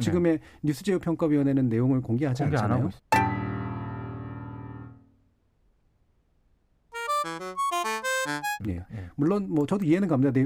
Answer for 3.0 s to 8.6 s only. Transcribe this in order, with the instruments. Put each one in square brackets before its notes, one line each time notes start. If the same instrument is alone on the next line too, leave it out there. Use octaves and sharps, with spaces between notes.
[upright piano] D#1 G2 B6 [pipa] G5 A5
[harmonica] A#4
D5
E3
F#3
C#6
F4
A3
C5
D3
G#5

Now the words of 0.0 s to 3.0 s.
네. 지금의 뉴스 제휴 평가위원회는 내용을 공개하지 공개 않잖아요.